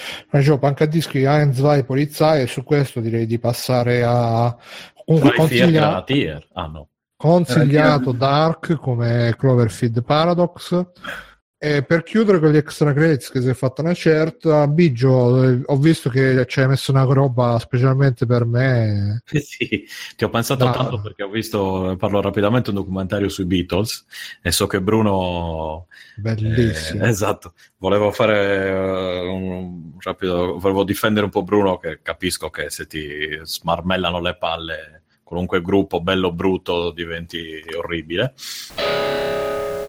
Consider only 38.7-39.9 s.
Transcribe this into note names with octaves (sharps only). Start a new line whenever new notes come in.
G#4 C#5 D5 E5